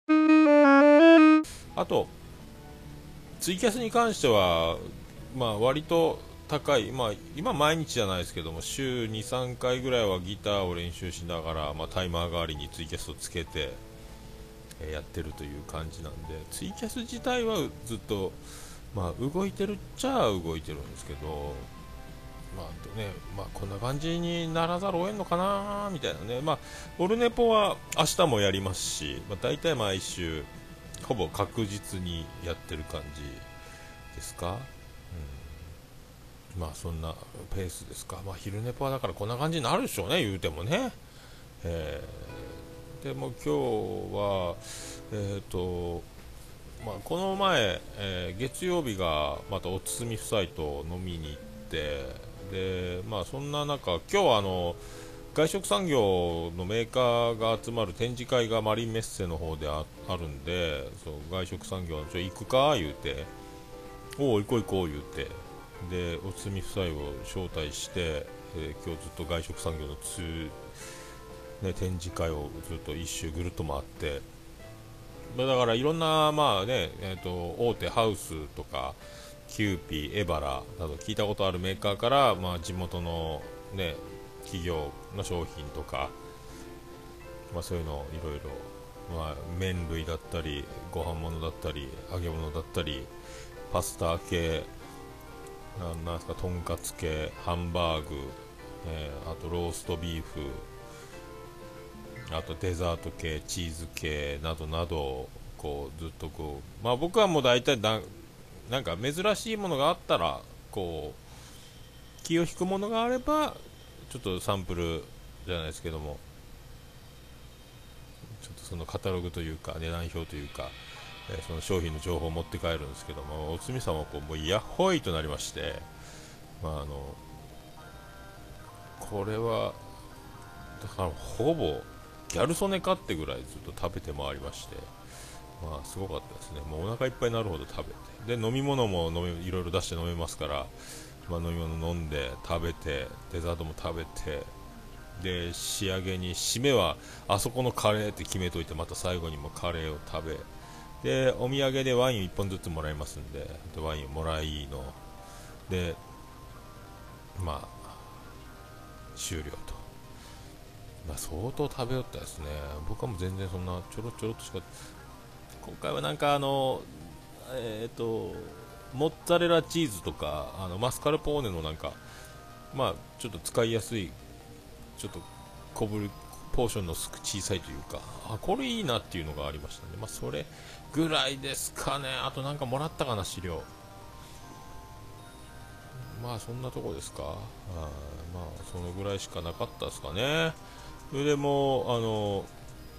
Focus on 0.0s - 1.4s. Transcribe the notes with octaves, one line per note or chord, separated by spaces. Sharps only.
D#4
D#4
D4
C#4
D4
E4
D#4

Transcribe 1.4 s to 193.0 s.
ああとツイキャスに関しては まあ割と高い、まあ、今毎日じゃないですけども週23回ぐらいはギターを練習しながら、まあ、タイマー代わりにツイキャスをつけて、え、やってるという感じなんでツイキャス自体はずっとまあ、動いてるっちゃ動いてるんですけど、まあねまあ、こんな感じにならざるを得んのかなみたいなね、まあ、オルネポは明日もやりますし、まあ、大体毎週ほぼ確実にやってる感じですか、うん、まあそんなペースですか、まあ、昼寝ポはだからこんな感じになるでしょうね言うてもね、えー、でも今日はえっ、とまあ、この前、えー、月曜日がまたおつみ夫妻と飲みに行ってで、まあ、そんな中、今日はあの外食産業のメーカーが集まる展示会がマリンメッセの方であるんでそう外食産業のちょ行くか言うておお行こう行こう言うてでおつみ夫妻を招待して、えー、今日ずっと外食産業のつ、ね、展示会をずっと一周ぐるっと回って。だからいろんな、まあねえーと、大手ハウスとかキューピー、エバラなど聞いたことあるメーカーから、まあ、地元の、ね、企業の商品とか、まあ、そういうのいろいろ、まあ、麺類だったりご飯物だったり揚げ物だったりパスタ系なんですかとんかつ系ハンバーグ、えー、あとローストビーフあとデザート系、チーズ系などなどこうずっとこう、まあ、僕はもう大体だなんか珍しいものがあったらこう気を引くものがあればちょっとサンプルじゃないですけどもちょっとそのカタログというか値段表というか、えー、その商品の情報を持って帰るんですけどもおつみさんはこうもうヤッホイとなりまして、まあ、あのこれはだからほぼギャル曽根かってぐらいずっと食べて回りまして、まあ、すごかったですね、もうお腹いっぱいになるほど食べて、で飲み物も飲めいろいろ出して飲めますから、まあ、飲み物飲んで食べてデザートも食べてで仕上げに締めはあそこのカレーって決めといてまた最後にもカレーを食べ でお土産でワイン1本ずつもらいますんででワインをもらいの でまあ終了と、まあ、相当食べよったですね。僕はもう全然そんなちょろちょろっとしか。今回はなんかあのえっ、ー、とモッツァレラチーズとかあのマスカルポーネのなんかまあちょっと使いやすいちょっと小ぶりポーションの小さいというかあこれいいなっていうのがありましたね。まあそれぐらいですかね。あとなんかもらったかな資料。まあそんなとこですか。あまあそのぐらいしかなかったですかね。それでもあの